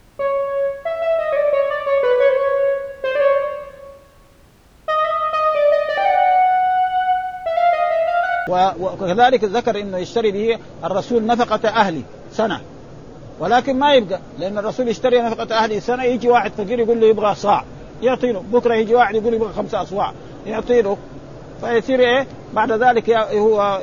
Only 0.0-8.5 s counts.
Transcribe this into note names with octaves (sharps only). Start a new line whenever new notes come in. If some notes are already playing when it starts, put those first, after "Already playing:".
C#5
E5
E5
D#5
C#5
D5
C#5
D5
C#5
B4
C#5
C5
C#5
C5
D5
C#5
D#5
E5
D#5
D#5
D5
D#5
D5
G5
F#5
E5
F5
D#5
E5
F5
F#5